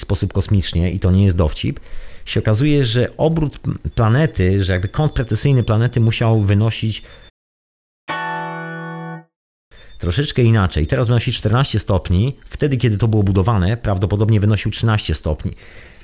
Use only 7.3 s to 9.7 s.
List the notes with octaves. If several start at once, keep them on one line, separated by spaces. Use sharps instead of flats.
E3 F#4 D5 A5 C#6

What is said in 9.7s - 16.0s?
troszeczkę inaczej. Teraz wynosi 14 stopni, wtedy kiedy to było budowane, prawdopodobnie wynosił 13 stopni